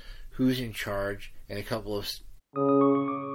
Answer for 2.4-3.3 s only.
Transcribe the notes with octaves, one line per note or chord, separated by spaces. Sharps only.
C#3 D#6
D#6
C#6
C#6
D6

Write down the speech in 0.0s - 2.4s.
who's in charge, and a couple of